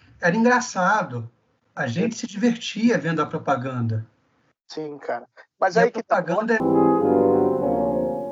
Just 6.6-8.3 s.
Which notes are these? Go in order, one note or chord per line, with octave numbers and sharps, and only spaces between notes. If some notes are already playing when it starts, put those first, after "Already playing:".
Already playing: G#2 E3 G3 C4
G#4
G2 D3 F#3 B3 F4
C4
D2 C3 F3 A#3 C#4
C#4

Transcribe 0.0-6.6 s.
Era engraçado. A gente se divertia vendo a propaganda. Sim, cara. Mas e aí a que tá propaganda tá...